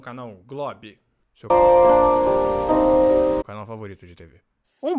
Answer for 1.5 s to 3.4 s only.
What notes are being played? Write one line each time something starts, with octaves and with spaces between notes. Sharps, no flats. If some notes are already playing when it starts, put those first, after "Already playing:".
Already playing: F3 D4 A#4 C5 D5
A#3 D4
G3
C4 D#4
G3